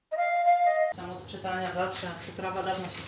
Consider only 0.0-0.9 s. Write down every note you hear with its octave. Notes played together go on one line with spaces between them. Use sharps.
D#5
F5
F5
D#5